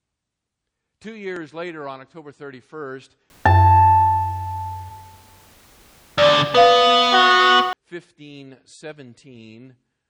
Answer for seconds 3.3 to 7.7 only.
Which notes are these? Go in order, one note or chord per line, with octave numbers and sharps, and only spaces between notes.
F#2 A5
E2 D3 D5
B3 B4 F5
F#4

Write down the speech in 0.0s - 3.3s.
Two years later, on October 31st,